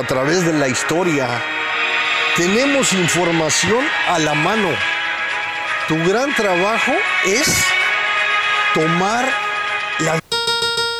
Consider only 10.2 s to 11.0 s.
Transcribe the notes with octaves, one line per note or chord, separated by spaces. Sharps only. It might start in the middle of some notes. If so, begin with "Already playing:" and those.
A#4
A#4
A#4
A#4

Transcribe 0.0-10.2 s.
a través de la historia. Tenemos información a la mano. Tu gran trabajo es tomar las